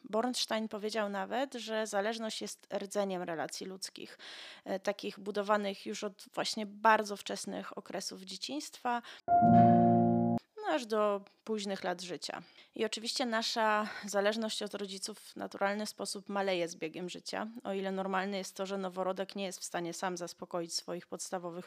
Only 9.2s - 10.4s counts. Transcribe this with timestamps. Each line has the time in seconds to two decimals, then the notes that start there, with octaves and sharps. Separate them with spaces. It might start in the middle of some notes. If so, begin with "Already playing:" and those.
9.28 F5
9.42 A#2 F3